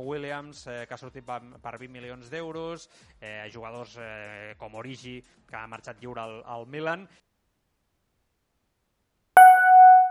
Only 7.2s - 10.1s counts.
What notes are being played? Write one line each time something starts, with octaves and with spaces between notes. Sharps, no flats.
F#5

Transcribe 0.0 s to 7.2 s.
Williams, eh, que ha sortit per 20 milions d'euros, eh, jugadors eh, com Origi, que ha marxat lliure al, al Milan,